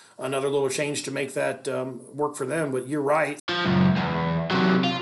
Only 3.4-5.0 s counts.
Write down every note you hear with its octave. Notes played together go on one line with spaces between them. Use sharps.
F3
C#2 F#2
E2
C3 F#3
F4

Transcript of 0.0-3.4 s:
another little change to make that um, work for them. But you're right.